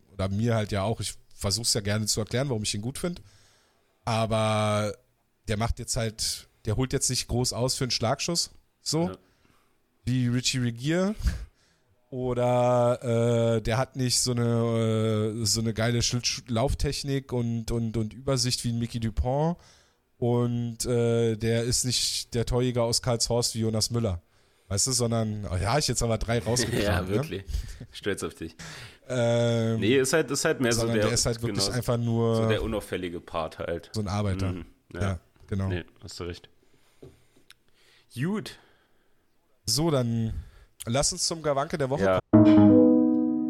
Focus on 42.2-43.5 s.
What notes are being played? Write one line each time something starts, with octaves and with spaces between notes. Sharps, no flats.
A2 D#4
G#2
B3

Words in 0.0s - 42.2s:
Oder mir halt ja auch. Ich versuche es ja gerne zu erklären, warum ich ihn gut finde. Aber der macht jetzt halt, der holt jetzt nicht groß aus für einen Schlagschuss. So Ja. wie Richie Regier oder äh, der hat nicht so eine äh, so eine geile Lauftechnik und und und Übersicht wie ein Mickey Dupont und äh, der ist nicht der Torjäger aus Karlshorst wie Jonas Müller. Weißt du, sondern, oh ja, ich jetzt aber drei rausgekramt. ja, wirklich. Stolz auf dich. Ne? Ähm, Nee, ist halt, ist halt mehr so der, der, ist halt wirklich genau, einfach nur so so, der unauffällige Part halt. ein Arbeiter. Mhm. Ja. Ja. genau. Nee, hast du recht. Gut. So, dann lass uns zum Gawanke der Woche Ja.